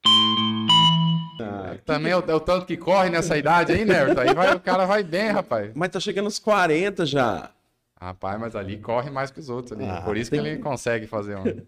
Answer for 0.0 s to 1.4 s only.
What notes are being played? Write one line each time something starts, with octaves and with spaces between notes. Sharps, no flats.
A2 C6
A2
E3 B5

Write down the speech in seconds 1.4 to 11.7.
Ah, né? Também é o, é o tanto que corre nessa idade aí, né? Aí vai, o cara vai bem, rapaz. Mas tá chegando aos 40 já. Rapaz, mas ali corre mais que os outros ali. Ah, Por isso tem- que ele consegue fazer um.